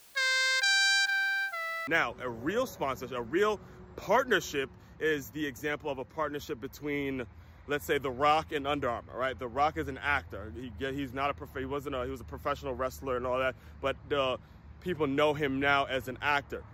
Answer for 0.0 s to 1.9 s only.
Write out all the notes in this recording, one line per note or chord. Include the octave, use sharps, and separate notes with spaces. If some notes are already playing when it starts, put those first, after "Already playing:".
C5
G5
G5
E5